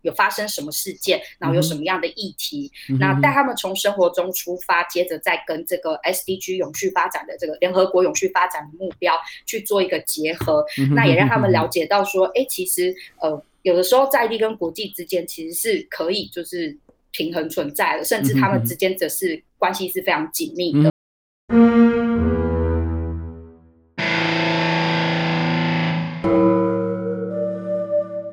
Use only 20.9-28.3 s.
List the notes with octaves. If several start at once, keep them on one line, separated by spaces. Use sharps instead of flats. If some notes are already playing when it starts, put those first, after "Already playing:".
A#3
E2
E2 A2
A2 F#3 A#4
D5